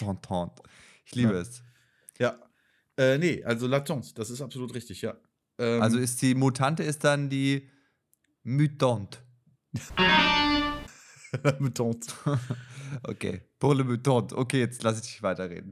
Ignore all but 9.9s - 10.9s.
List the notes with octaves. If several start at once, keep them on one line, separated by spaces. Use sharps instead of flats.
F#3
D#4
D4